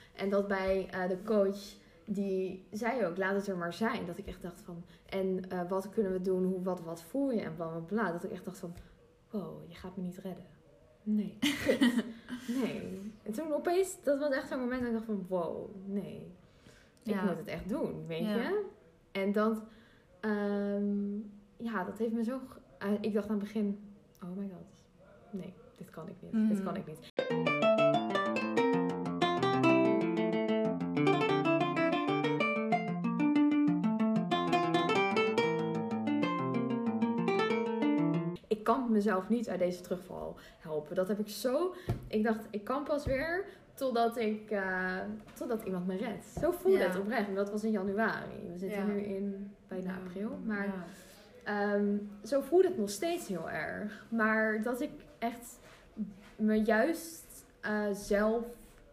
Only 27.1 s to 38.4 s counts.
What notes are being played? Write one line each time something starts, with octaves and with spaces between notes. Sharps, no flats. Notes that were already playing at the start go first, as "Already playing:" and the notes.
C5
E2 A#4
D3 D5
A3 E5
D3 E5
A2 F5
G3 D5
A2
C5
A2
C4 A#4
F3
F2
F2
F2 F4
C3
G4
C3
E4
G3
A3
F3
A3
A3
A3
F2
F2
D3
G4
F2 F4
A4
D3 G4
D3 E4
F2 F4
D4 E4
D4 F4
D3 G4
D3 A#4
A3 D5
A3
F3 F5
F3
A#3
D4
D4
D4
F3
A3
A3
F3
F2 F4
E3
F4
E3
F2 F4
A4
G3 G4
A2
A4
A2
A#4
E3
A2
A2
A2
D4
F3 C5
C3
A#3
A#3
A2
A#3
F3
G4
A2 A4
A3 A#4
A3
D4
E3
F3